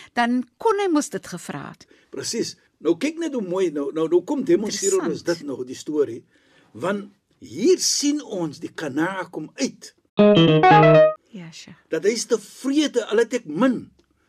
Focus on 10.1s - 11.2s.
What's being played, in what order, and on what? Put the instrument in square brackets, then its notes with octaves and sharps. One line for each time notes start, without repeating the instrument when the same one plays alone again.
[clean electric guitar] G#3
E3
D#3
[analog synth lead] F#4
[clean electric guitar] D#3 [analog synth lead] G#4
[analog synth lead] E5
D#5